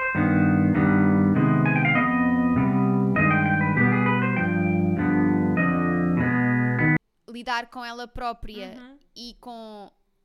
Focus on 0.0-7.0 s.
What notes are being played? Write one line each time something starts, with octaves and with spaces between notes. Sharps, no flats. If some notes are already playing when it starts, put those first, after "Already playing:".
Already playing: C5
G2 D#3 B3
G2 D#3 G3 B3
C3 D#3 G#3 B3
G#5
G5
F5
F2 D#3 B3 D#5
C3 G3 B3
G2 D#3 G#3 D#5
G5
G5
B4
B2 G3 B3 G4
G#4
B4
C5
G2 F3 G5
G2 D3 F3 B3
F2 D3 F3 D#5
B2 G#3 B3
D#3 B3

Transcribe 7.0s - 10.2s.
lidar com ela própria Uhum. e com